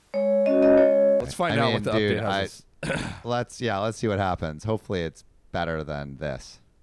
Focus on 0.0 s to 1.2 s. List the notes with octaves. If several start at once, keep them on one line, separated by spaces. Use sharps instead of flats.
G#3 C#5
C#4 F#4 D#5
D#5
G#3 C#5